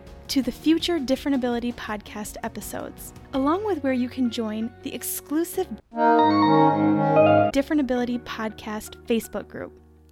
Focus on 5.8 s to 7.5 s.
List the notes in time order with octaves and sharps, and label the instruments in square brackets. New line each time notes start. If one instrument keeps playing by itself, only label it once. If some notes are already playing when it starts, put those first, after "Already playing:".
[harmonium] A#3 D#4
[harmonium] G#2 [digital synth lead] A#5
[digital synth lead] C#6
[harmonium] D#3 C#4 [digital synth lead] A#5
[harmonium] G#2
D#3 C#4
[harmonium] G#2 [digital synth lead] D#5
[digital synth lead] F5